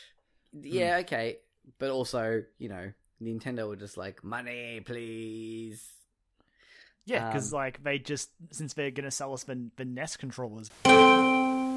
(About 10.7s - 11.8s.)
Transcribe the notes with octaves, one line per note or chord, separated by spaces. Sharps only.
C4 G5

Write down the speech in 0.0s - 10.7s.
yeah, okay, but also, you know, Nintendo were just like, money, please. Yeah, because Um, like they just since they're gonna sell us the the NES controllers